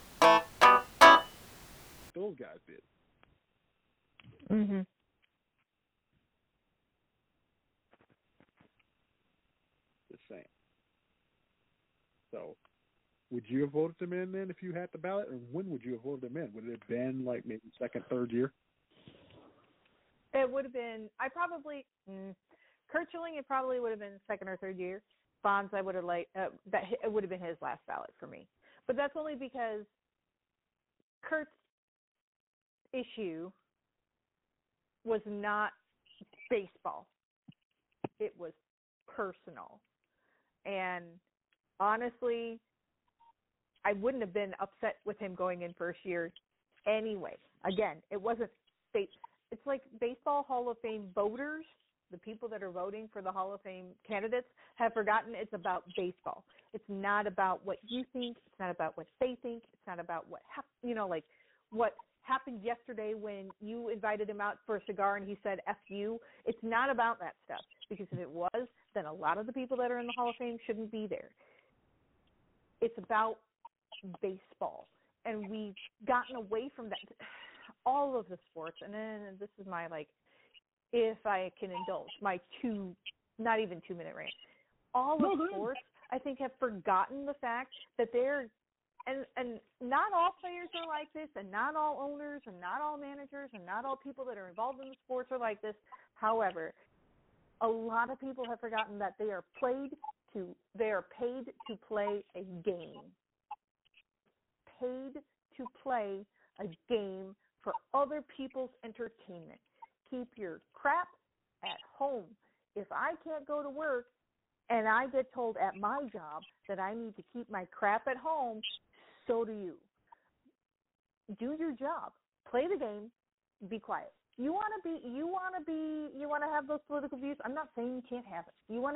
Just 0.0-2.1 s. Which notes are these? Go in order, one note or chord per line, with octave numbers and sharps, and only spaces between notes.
E3 A3
B2 G3 B3
B2 G3 B3 C#4 E4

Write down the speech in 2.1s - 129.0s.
those guys did. Mm-hmm. Just saying. So, would you have voted them in then if you had the ballot, or when would you have voted them in? Would it have been like maybe second, third year? It would have been. I probably mm, Schilling. It probably would have been second or third year. Bonds. I would have like uh, that. It would have been his last ballot for me. But that's only because Curt's issue was not baseball. It was personal, and honestly, I wouldn't have been upset with him going in first year anyway. Again, it wasn't base. It's like baseball Hall of Fame voters, the people that are voting for the Hall of Fame candidates, have forgotten it's about baseball. It's not about what you think. It's not about what they think. It's not about what hap- you know, like what happened yesterday when you invited him out for a cigar and he said "f you." It's not about that stuff because if it was, then a lot of the people that are in the Hall of Fame shouldn't be there. It's about baseball, and we've gotten away from that. All of the sports, and then this is my like, if I can indulge my two, not even two minute rant. All No, of sports, I think, have forgotten the fact that they're and and not all players are like this, and not all owners, and not all managers, and not all people that are involved in the sports are like this. However, a lot of people have forgotten that they are played to they are paid to play a game. Paid to play a game for other people's entertainment. Keep your crap at home. If I can't go to work and I get told at my job that I need to keep my crap at home, so do you. Do your job. Play the game. Be quiet. You want to be, you want to be, you want to have those political views. I'm not saying you can't have it. You want